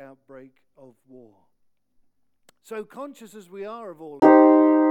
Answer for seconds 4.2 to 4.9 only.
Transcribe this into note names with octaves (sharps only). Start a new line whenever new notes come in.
D#4 G4 C5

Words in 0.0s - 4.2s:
outbreak of war. So, conscious as we are of all